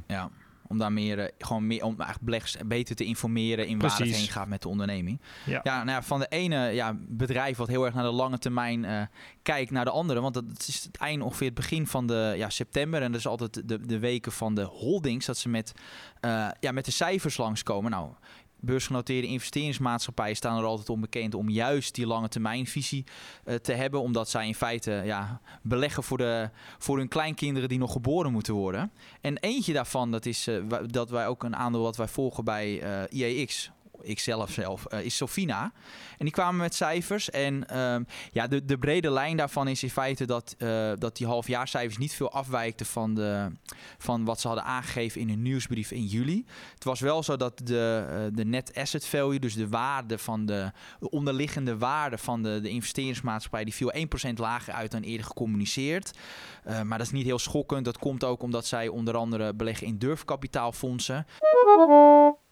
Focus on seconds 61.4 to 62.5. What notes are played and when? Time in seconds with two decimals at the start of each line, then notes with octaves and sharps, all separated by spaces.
61.44 D#5
61.54 B4
61.65 G#4
61.76 E4
61.87 D4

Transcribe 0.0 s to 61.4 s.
Ja, om daar meer, eh, gewoon meer, om eigenlijk beleggers beter te informeren in waar het heen gaat met de onderneming. Ja. Ja, nou ja, van de ene ja, bedrijf wat heel erg naar de lange termijn eh, kijkt naar de andere. Want dat is het eind ongeveer het begin van de ja, september. En dat is altijd de, de weken van de holdings. Dat ze met, ja, met de cijfers langskomen. Nou, beursgenoteerde investeringsmaatschappijen staan er altijd onbekend om juist die lange termijnvisie eh, te hebben. Omdat zij in feite ja, beleggen voor, de, voor hun kleinkinderen die nog geboren moeten worden. En eentje daarvan, dat is eh, dat wij ook een aandeel wat wij volgen bij eh IEX. Ik zelf zelf, eh, is Sofina. En die kwamen met cijfers. En ehm, ja, de, de brede lijn daarvan is in feite dat, eh, dat die halfjaarcijfers niet veel afwijkten van de, van wat ze hadden aangegeven in hun nieuwsbrief in juli. Het was wel zo dat de, uh, de net asset value, dus de waarde van de, de onderliggende waarde van de, de investeringsmaatschappij, die viel 1% lager uit dan eerder gecommuniceerd. Uh, maar dat is niet heel schokkend. Dat komt ook omdat zij onder andere beleggen in durfkapitaalfondsen.